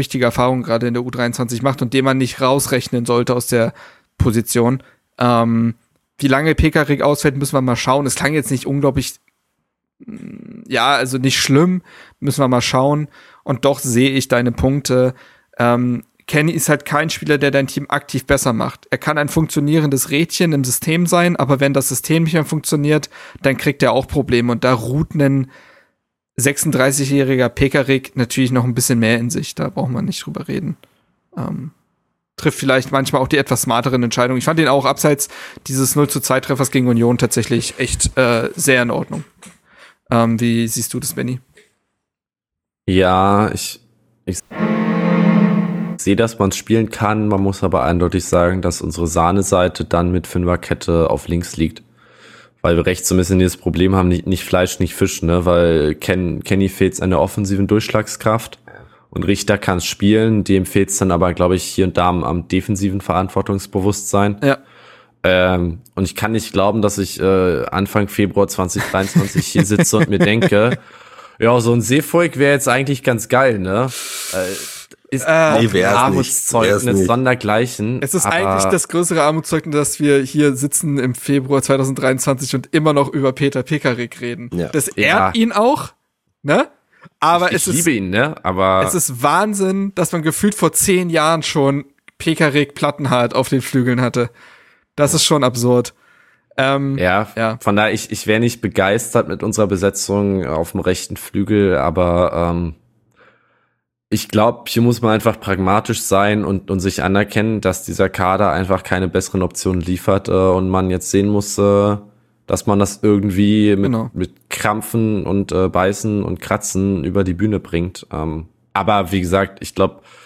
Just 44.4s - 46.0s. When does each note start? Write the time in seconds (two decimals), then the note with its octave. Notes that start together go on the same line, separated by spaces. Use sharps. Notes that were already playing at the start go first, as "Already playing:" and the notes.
44.53 D#3 F3 G#3 A3